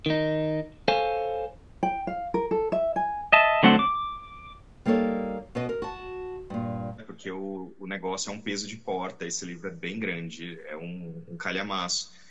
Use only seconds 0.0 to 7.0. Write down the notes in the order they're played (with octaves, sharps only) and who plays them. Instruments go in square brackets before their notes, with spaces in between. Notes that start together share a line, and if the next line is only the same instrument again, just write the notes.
[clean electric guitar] D#3 D#4
A4 C5 C#5 F5 G#5
[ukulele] G5
F5
A#4
A4
E5
G#5
[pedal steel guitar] D#5 E5 A5
D3 F#3 A3 C4 F#5
D6
[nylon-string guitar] G3 A#3 D#4 A4 C#5
B2 B4 D#5
A#4
F#4 A5
G2 A#2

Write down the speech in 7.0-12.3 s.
Porque o, o negócio é um peso de porta, esse livro é bem grande, é um, um calhamaço.